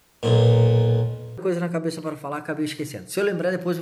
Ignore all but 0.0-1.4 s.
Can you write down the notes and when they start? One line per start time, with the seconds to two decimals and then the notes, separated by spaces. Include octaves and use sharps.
0.23 B1 A#2